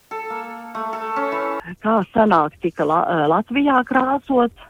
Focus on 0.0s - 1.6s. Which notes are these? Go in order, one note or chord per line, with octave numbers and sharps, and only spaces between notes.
A4
A#3
A3
A4
C#4
E3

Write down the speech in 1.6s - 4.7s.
kā sanāk tika la, Latvijā krāsot,